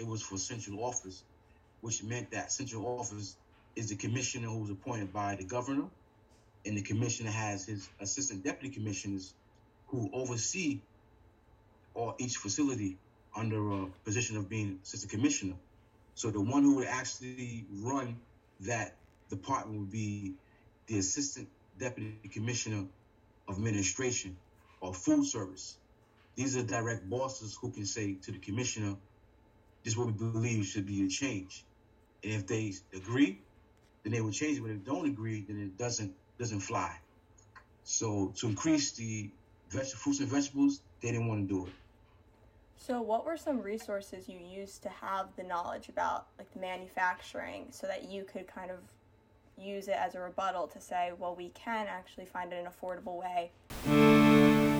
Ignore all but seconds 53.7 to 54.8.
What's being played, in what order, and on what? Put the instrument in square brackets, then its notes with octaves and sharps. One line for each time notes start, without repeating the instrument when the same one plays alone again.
[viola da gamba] D3 A3